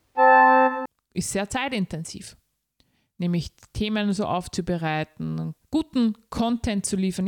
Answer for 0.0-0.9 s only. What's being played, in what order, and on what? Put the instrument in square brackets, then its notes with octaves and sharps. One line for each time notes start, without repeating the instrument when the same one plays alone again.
[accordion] C4 A5